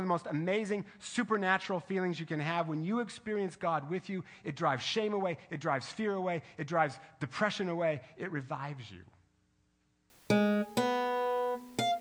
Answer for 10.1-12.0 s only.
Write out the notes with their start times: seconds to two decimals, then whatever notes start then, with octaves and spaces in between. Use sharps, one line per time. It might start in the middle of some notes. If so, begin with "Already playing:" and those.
10.30 G#3
10.77 B3
11.79 F5